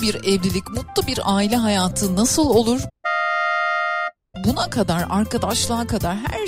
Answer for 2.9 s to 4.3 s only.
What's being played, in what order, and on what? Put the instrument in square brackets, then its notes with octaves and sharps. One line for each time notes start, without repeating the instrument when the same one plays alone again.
[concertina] D#5 F5